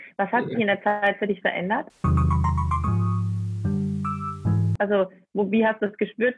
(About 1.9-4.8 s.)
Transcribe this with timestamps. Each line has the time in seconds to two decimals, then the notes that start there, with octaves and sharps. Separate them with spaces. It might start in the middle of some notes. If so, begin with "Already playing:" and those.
2.04 E2 C3 D#3 F#3 C#6 D#6
2.17 C#6 D#6
2.30 B5 C#6
2.44 A#5 C6
2.58 B5 C#6
2.71 C6 D6
2.84 G#2 F3 G#3 C#6 D#6
3.64 F#2 D3 G3
4.05 D6 E6
4.45 G#2 E3 G#3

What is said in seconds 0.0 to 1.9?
Was hat sich in der Zeit für dich verändert?